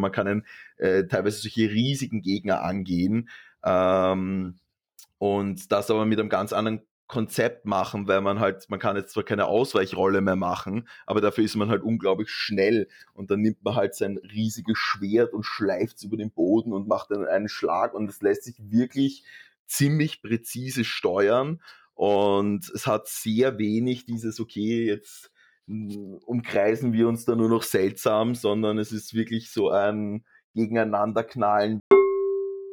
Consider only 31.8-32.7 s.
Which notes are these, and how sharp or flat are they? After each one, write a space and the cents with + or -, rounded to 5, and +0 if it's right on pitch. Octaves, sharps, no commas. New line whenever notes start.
G4 -5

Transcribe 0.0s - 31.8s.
man kann einen, äh, teilweise solche riesigen Gegner angehen. Ähm, und das aber mit einem ganz anderen Konzept machen, weil man halt, man kann jetzt zwar keine Ausweichrolle mehr machen, aber dafür ist man halt unglaublich schnell. Und dann nimmt man halt sein riesiges Schwert und schleift über den Boden und macht dann einen Schlag. Und es lässt sich wirklich ziemlich präzise steuern. Und es hat sehr wenig dieses, okay, jetzt umkreisen wir uns da nur noch seltsam, sondern es ist wirklich so ein gegeneinander knallen,